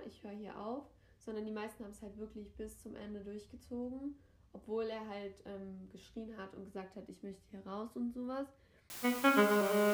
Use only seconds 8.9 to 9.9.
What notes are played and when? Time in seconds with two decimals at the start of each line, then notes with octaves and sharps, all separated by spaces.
9.04 B3
9.24 C#4
9.37 G#3
9.50 G#3
9.62 G3
9.72 G#3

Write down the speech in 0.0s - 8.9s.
ich höre hier auf, sondern die meisten haben es halt wirklich bis zum Ende durchgezogen, obwohl er halt ähm, geschrien hat und gesagt hat, ich möchte hier raus und sowas.